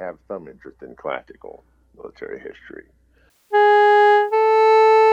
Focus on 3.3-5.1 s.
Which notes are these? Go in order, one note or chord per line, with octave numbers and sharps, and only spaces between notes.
G#4
A4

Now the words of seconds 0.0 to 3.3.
have some interest in classical military history.